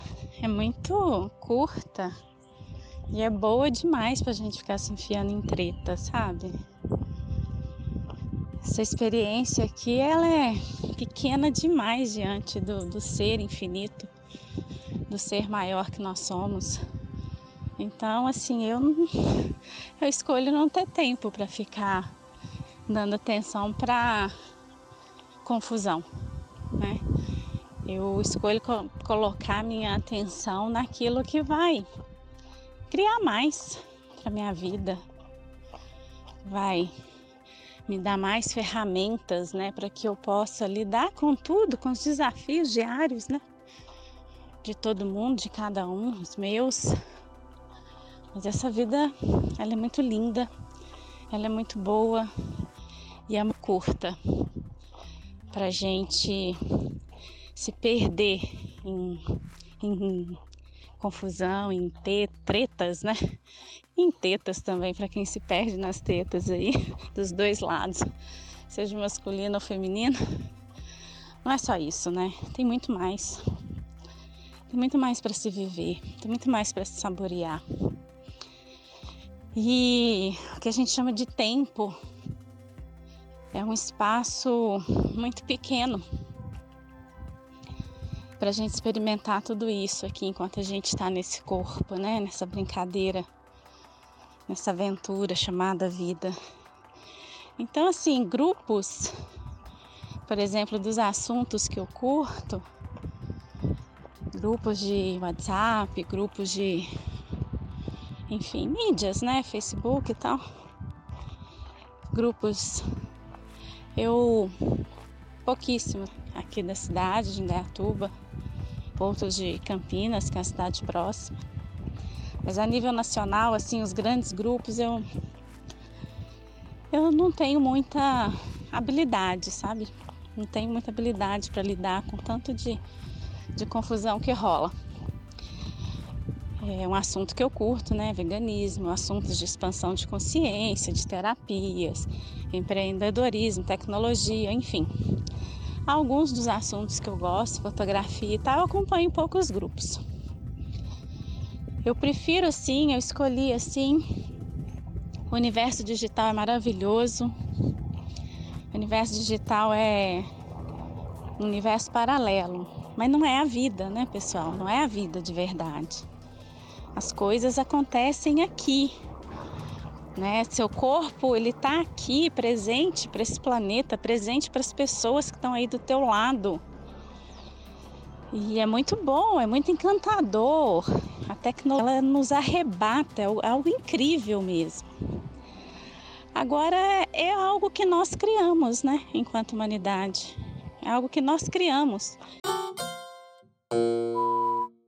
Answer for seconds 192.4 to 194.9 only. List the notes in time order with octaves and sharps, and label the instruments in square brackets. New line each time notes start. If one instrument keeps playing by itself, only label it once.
[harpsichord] F#4 G4 A4
C5 F5 C6
A#2
[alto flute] B5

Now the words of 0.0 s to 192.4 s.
é muito curta e é boa demais pra gente ficar se enfiando em treta, sabe? Essa experiência aqui, ela é pequena demais diante do, do ser infinito, do ser maior que nós somos. Então, assim, eu, eu escolho não ter tempo para ficar dando atenção para confusão, né? Eu escolho co colocar minha atenção naquilo que vai criar mais para minha vida, vai me dar mais ferramentas, né, para que eu possa lidar com tudo, com os desafios diários, né, de todo mundo, de cada um, os meus. Mas essa vida, ela é muito linda, ela é muito boa e é curta para gente se perder em, em confusão, em tretas, né? Em tetas também, para quem se perde nas tetas aí, dos dois lados, seja masculino ou feminino. Não é só isso, né? Tem muito mais. Tem muito mais para se viver, tem muito mais para se saborear. E o que a gente chama de tempo é um espaço muito pequeno para a gente experimentar tudo isso aqui enquanto a gente está nesse corpo, né? Nessa brincadeira, nessa aventura chamada vida. Então, assim, grupos, por exemplo, dos assuntos que eu curto, grupos de WhatsApp, grupos de, enfim, mídias, né? Facebook e tal. Grupos, eu pouquíssimo aqui da cidade de Indaiatuba outros de Campinas, que é a cidade próxima. Mas a nível nacional, assim, os grandes grupos eu eu não tenho muita habilidade, sabe? Não tenho muita habilidade para lidar com tanto de, de confusão que rola. É um assunto que eu curto, né? Veganismo, assuntos de expansão de consciência, de terapias, empreendedorismo, tecnologia, enfim. Alguns dos assuntos que eu gosto, fotografia e tal, eu acompanho poucos grupos. Eu prefiro assim, eu escolhi assim. O universo digital é maravilhoso. O universo digital é um universo paralelo, mas não é a vida, né, pessoal? Não é a vida de verdade. As coisas acontecem aqui, né? Seu corpo ele está aqui presente para esse planeta, presente para as pessoas que estão aí do teu lado. E é muito bom, é muito encantador. A tecnologia nos arrebata, é algo incrível mesmo. Agora é algo que nós criamos, né, enquanto humanidade. É algo que nós criamos,